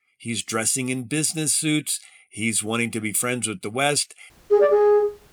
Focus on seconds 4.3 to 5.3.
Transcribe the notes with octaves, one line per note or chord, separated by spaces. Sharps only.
G#4
D5
G#4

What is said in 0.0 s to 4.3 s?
He's dressing in business suits. He's wanting to be friends with the West.